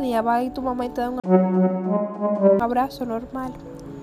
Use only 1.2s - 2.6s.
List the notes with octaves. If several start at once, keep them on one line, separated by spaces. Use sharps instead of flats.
F#3
F#3
G#3
G#3
G3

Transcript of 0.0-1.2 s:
día va y tu mamá y te da un